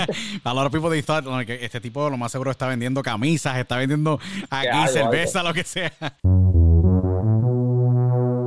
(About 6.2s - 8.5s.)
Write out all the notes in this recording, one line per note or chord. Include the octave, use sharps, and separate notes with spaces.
F#2
E2
F#2
F#2
A2
B2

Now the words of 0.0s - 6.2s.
a lot of people they thought que este tipo lo más seguro está vendiendo camisas, está vendiendo aquí cerveza, lo que sea.